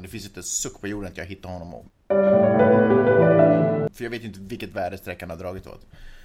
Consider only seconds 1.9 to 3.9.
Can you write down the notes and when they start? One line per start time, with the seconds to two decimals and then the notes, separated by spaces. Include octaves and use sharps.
2.10 G3 D5
2.27 D5
2.33 A2
2.43 C#5
2.54 A2
2.59 B4
2.74 B3
2.90 G4
2.96 A2
3.07 B4
3.17 E3
3.22 D5
3.38 D4 E5
3.60 D3